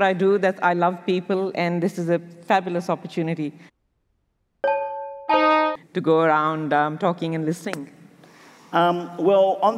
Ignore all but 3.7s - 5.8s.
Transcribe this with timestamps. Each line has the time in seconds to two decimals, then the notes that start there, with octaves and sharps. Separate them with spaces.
4.64 C#5 A5
5.29 D#4 C5 A5